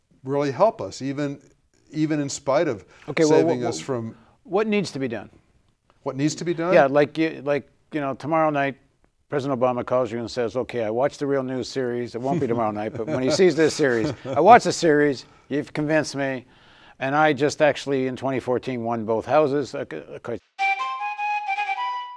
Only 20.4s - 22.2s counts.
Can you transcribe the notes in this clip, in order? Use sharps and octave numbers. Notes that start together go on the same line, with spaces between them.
G5
C6
G#5
G#5
G5
G#5
G5
B5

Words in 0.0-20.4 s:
really help us even even in spite of okay, saving well, us from. What needs to be done? What needs to be done? Yeah, like you, like you know, tomorrow night, President Obama calls you and says, "Okay, I watched the Real News series. It won't be tomorrow night, but when he sees this series, I watched the series. You've convinced me." And I just actually in 2014 won both houses. Uh, of course,